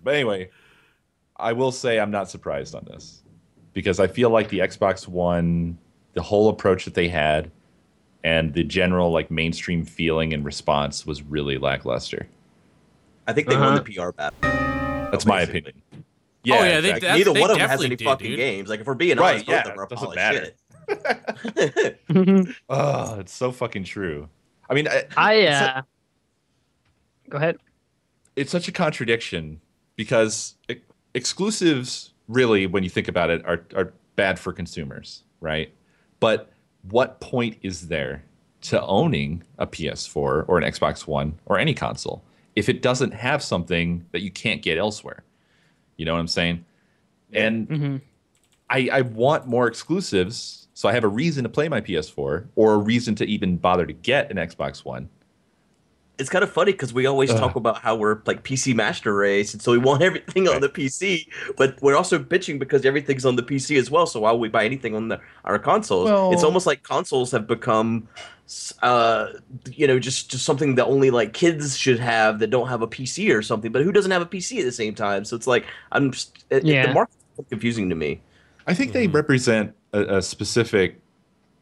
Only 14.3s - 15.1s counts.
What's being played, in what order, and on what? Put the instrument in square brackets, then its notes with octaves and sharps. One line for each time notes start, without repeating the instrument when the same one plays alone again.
[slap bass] D2 C3 [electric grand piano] C4 D5 D#6 [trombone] C#4 [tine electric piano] A#6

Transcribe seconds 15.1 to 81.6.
That's my basically. opinion. oh yeah, they, exactly. Neither they one of them has any did, fucking dude. games. Like if we're being Right, honest, both yeah, of them are it doesn't polished matter. shit. Oh, it's so fucking true. I mean, I, I it's, uh, go ahead. it's such a contradiction because e- exclusives, really, when you think about it, are are bad for consumers, right? But what point is there to owning a PS4 or an Xbox One or any console if it doesn't have something that you can't get elsewhere? You know what I'm saying? And Mhm. I, I want more exclusives, so I have a reason to play my PS4 or a reason to even bother to get an Xbox One. It's kind of funny because we always Ugh. talk about how we're like PC master race, and so we want everything on the PC, but we're also bitching because everything's on the PC as well. So why would we buy anything on the, our consoles? Well- it's almost like consoles have become, uh, you know, just just something that only like kids should have that don't have a PC or something. But who doesn't have a PC at the same time? So it's like I'm just, it, it- Yeah. the market's confusing to me. I think they represent a, a specific